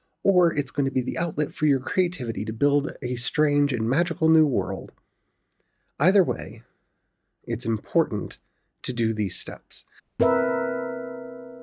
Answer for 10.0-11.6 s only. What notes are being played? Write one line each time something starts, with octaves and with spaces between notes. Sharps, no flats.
C4 A#4 B4 E5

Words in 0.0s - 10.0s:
or it's going to be the outlet for your creativity to build a strange and magical new world, either way, it's important to do these steps.